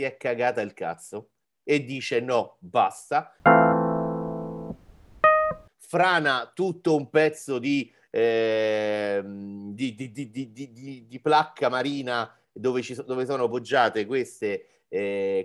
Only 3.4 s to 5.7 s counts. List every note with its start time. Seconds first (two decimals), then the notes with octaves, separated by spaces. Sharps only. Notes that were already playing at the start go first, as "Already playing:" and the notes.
3.46 E3 A3 C4 F4 F5
5.24 D#5